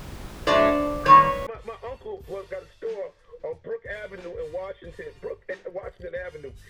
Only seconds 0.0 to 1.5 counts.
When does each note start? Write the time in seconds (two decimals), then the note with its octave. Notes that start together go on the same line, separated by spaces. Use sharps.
0.47 A2 F#3 A3 D4 C5 D5
1.06 D#3 G3 A#3 B4 C#5